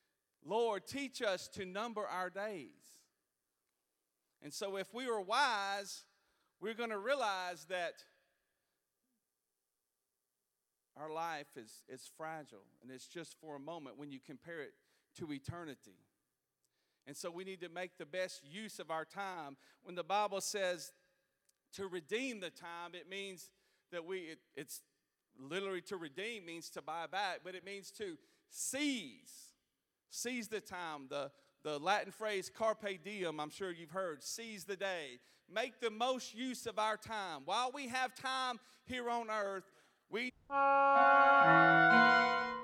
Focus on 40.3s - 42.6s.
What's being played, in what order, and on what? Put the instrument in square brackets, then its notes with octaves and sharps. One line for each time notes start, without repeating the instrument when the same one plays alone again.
[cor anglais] C#4
[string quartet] C4 [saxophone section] F5 F#5
[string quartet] E3
A#3 B4 C6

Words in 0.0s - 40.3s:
Lord, teach us to number our days. And so, if we were wise, we're going to realize that our life is, is fragile and it's just for a moment when you compare it to eternity. And so we need to make the best use of our time. When the Bible says to redeem the time, it means that we, it, it's literally to redeem means to buy back, but it means to seize. Seize the time. The, the Latin phrase carpe diem, I'm sure you've heard, seize the day. Make the most use of our time. While we have time here on earth, we